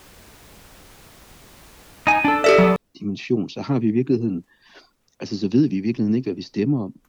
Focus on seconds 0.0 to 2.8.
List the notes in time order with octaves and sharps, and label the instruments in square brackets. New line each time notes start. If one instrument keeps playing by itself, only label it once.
[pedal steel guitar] D#4 G#5
D4 A4
[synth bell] G4 A4 D5 [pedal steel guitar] E5
[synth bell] F#3 [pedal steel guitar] B3 A4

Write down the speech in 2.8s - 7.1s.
dimension, så har vi i virkeligheden altså så ved vi i virkeligheden ikke, hvad vi stemmer om.